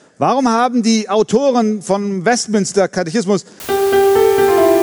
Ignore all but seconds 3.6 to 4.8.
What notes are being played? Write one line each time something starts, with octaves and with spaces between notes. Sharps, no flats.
G4
G4
A4
G4
F4
E4